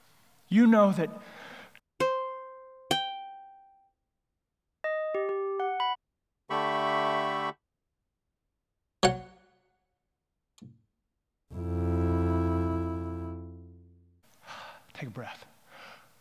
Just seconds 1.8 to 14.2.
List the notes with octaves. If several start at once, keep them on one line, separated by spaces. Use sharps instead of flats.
C5
G5
D#5
G4
G4
F#5
B5
D3 A3 G4 E5 B5 C#6
F#3 F#5
F2 E4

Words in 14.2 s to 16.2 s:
take a breath,